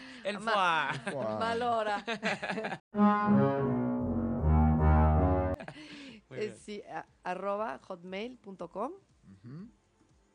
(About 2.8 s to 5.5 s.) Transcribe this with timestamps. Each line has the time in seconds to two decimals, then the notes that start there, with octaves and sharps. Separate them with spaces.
2.97 G#3
3.31 C#3
3.63 B1
4.02 F#1
4.40 D#2
4.78 D#2
5.16 F#2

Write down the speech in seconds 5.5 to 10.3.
Muy Es, bien. sí, a- arroba hotmail.com Ujú.